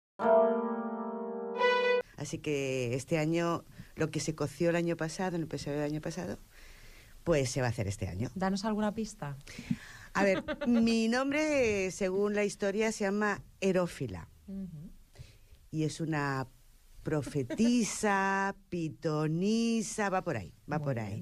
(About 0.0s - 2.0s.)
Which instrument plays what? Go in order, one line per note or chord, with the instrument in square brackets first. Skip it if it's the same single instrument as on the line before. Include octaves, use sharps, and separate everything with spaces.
[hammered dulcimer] G3 A3 A#3
[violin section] B4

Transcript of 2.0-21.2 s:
Así que este año, lo que se coció el año pasado, en el episodio del año pasado, pues se va a hacer este año. Danos alguna pista. A ver, mi nombre, según la historia, se llama Erófila. y es una profetisa, pitonisa, va por ahí, va Muy por bien, ahí.